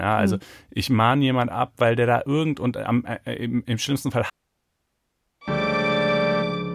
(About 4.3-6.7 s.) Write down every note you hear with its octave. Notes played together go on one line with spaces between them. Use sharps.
C#2 D3 F3 G3 A3 D5 D6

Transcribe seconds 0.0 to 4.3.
Ja, also mhm. ich mahne jemand ab, weil der da irgend und am, äh, im, im, schlimmsten Fall